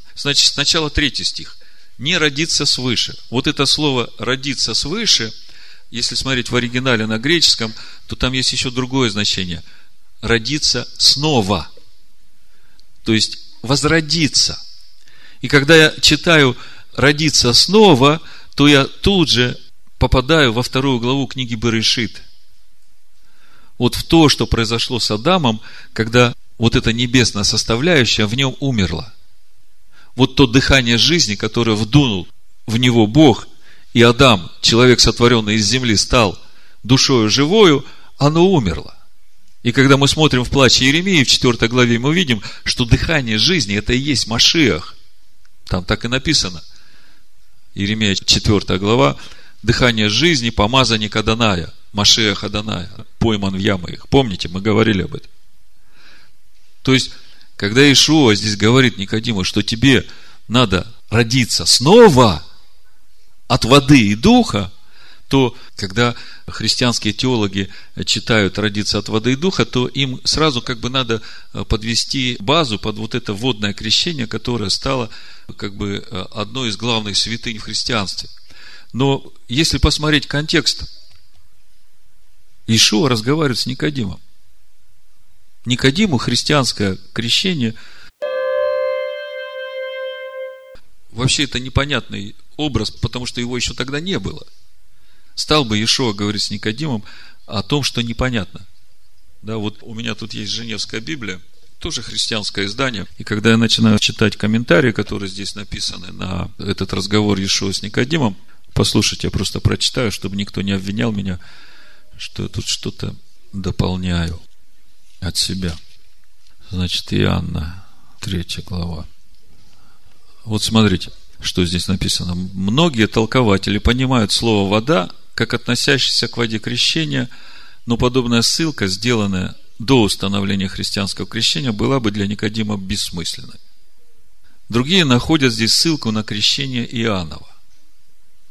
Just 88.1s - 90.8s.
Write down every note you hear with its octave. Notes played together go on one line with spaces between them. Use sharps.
C5 D5